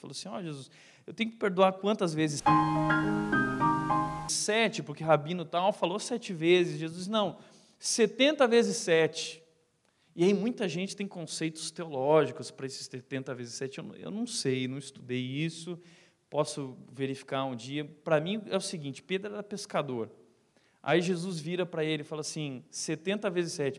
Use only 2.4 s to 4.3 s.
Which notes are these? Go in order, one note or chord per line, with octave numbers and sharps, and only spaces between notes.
D#3 G#5 C6
D#4
F6 G#6
G#3
C3 D#6 G6
D#3 A#5 D6
D#4 G#5 C6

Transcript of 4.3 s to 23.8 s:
Sete, porque Rabino tal falou sete vezes. Jesus, não, setenta vezes sete. E aí muita gente tem conceitos teológicos para esses setenta vezes sete. Eu não sei, não estudei isso posso verificar um dia. Para mim é o seguinte: Pedro era pescador. Aí Jesus vira para ele e fala assim: 70 vezes 7.